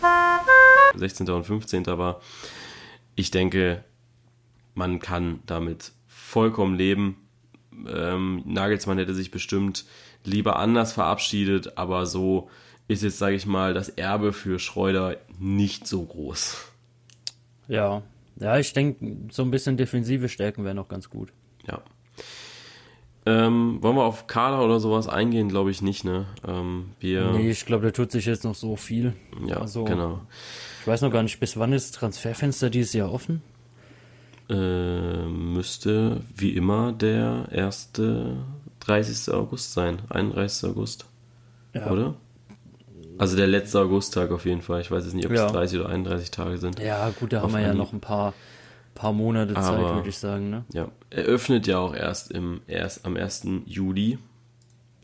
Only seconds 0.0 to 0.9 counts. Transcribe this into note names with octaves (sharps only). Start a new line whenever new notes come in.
F4
C5
C#5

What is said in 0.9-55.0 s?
16. und 15. war. Ich denke, man kann damit vollkommen leben ähm, Nagelsmann hätte sich bestimmt lieber anders verabschiedet, aber so ist jetzt, sage ich mal, das Erbe für Schreuder nicht so groß. Ja, ja, ich denke, so ein bisschen defensive Stärken wären noch ganz gut. Ja. Ähm, wollen wir auf Kader oder sowas eingehen? Glaube ich nicht, ne? Ähm, wir nee, ich glaube, da tut sich jetzt noch so viel. Ja, also, genau. Ich weiß noch gar nicht, bis wann ist das Transferfenster dieses Jahr offen? Äh, müsste wie immer der erste 30. August sein. 31. August. Ja. Oder? Also der letzte Augusttag auf jeden Fall. Ich weiß jetzt nicht, ob ja. es 30 oder 31 Tage sind. Ja, gut, da haben wir ja noch ein paar, paar Monate Zeit, würde ich sagen. Ne? Ja, er öffnet ja auch erst, im, erst am 1. Juli.